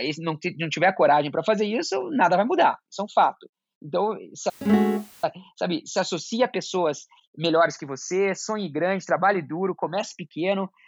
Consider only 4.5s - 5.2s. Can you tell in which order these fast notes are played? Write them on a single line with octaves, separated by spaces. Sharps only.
C#4 G#3 A3 F#4